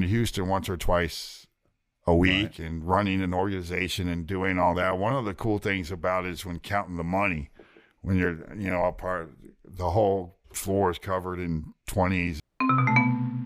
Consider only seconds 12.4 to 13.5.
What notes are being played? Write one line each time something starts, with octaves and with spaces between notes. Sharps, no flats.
C4
C3
B2
A3
B3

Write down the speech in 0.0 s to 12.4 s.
to houston once or twice a week and running an organization and doing all that. One of the cool things about it is when counting the money when you're you know a part the whole floor is covered in 20s